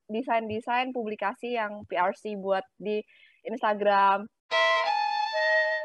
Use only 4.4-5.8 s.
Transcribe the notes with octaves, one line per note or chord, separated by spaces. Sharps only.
A#4 E5 C6
G#5 A5
D#5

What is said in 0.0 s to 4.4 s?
desain-desain publikasi yang PRC buat di Instagram,